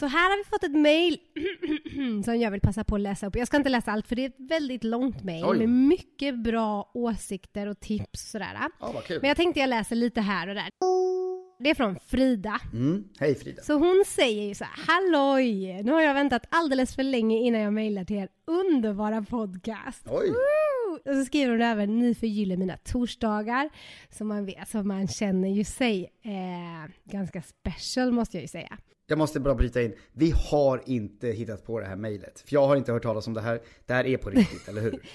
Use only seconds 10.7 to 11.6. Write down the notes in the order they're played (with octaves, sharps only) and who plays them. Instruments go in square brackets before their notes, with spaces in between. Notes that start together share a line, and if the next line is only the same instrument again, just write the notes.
[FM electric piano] F#4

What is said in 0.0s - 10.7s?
Så här har vi fått ett mejl som jag vill passa på att läsa upp. Jag ska inte läsa allt för det är ett väldigt långt mejl med mycket bra åsikter och tips och sådär. Ja, vad kul. Men jag tänkte jag läser lite här och där.